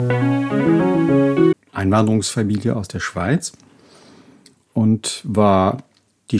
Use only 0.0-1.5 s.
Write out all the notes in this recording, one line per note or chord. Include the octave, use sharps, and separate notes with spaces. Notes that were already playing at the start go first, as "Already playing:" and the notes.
Already playing: B2
B3
C#4
C#3 G#3
B3
E3 G#3
F#3 C#4
E3
C#3
E3 F#4